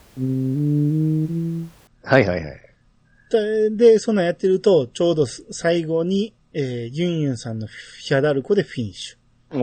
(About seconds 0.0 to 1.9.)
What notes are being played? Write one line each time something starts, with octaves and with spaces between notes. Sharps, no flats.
C3
D3
D#3
E3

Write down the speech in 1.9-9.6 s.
はいはいはい。で、でそんなんやってると、ちょうど最後に、えーユンユンさんのフィアダルコでフィニッシュ。